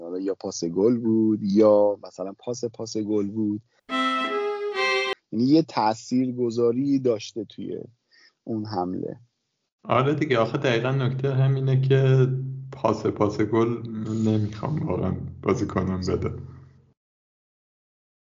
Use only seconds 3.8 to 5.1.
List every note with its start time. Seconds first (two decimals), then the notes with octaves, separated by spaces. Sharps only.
3.90 C4 E5
4.27 G#4
4.74 G4 C5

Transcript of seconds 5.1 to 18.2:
یعنی یه تأثیر گذاری داشته توی اون حمله. آره دیگه آخه دقیقا نکته همینه که پاس پاس گل نمی‌خوام واقعا بازی کنم بده.